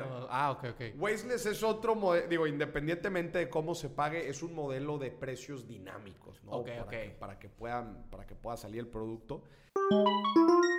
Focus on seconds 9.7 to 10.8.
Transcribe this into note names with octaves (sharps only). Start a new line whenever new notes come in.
G4
G#3
B5
C#6
E4
F4
A#6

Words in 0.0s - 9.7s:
ah, ah ok, ok. Wasteless es otro modelo, digo, independientemente de cómo se pague, es un modelo de precios dinámicos, ¿no? Ok, para ok. Que, para que puedan, para que pueda salir el producto.